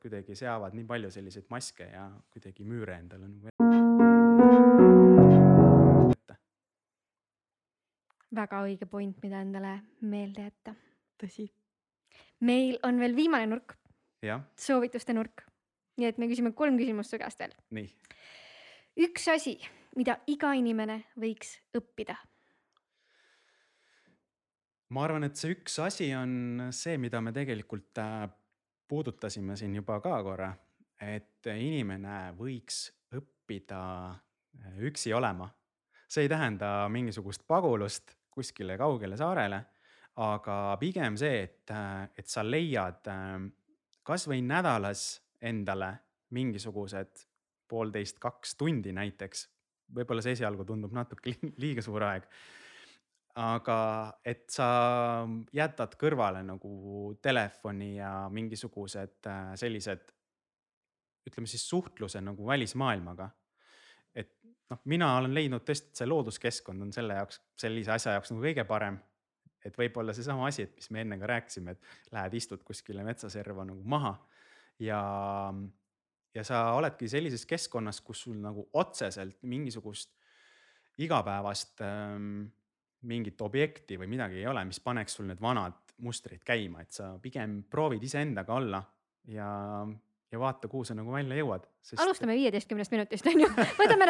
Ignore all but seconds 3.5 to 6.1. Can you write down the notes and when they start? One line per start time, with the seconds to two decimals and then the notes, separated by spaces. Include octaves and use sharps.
3.60 A#3
3.99 A#3
4.39 B3
4.79 F#3
5.18 F#1
5.57 E2
5.97 B2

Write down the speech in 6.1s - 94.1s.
ette. väga õige point, mida endale meelde jätta. tõsi. meil on veel viimane nurk, soovituste nurk. nii et me küsime kolm küsimust su käest veel. nii üks asi, mida iga inimene võiks õppida ma arvan, et see üks asi on see, mida me tegelikult äh, puudutasime siin juba ka korra, et inimene võiks õppida äh, üksi olema. see ei tähenda mingisugust pagulust kuskile kaugele saarele, aga pigem see, et, äh, et sa leiad kasvõi nädalas endale mingisugused poolteist, kaks tundi näiteks. võib-olla see esialgu tundub natuke liiga suur aeg aga et sa jätad kõrvale nagu telefoni ja mingisugused äh, sellised, ütleme siis suhtluse nagu välismaailmaga. et noh, mina olen leidnud tõesti, et see looduskeskkond on selle jaoks, sellise asja jaoks nagu kõige parem. Et võib-olla seesama asi, et mis me enne ka rääkisime, et lähed istud kuskile metsaserva nagu maha ja, ja sa oledki sellises keskkonnas, kus sul nagu otseselt mingisugust igapäevast ähm, mingit objekti või midagi ei ole, mis paneks sul need vanad mustrid käima, et sa pigem proovid iseendaga olla ja, ja vaata, kuhu sa nagu välja jõuad sest.... alustame viieteistkümnest minutist on ju, võtame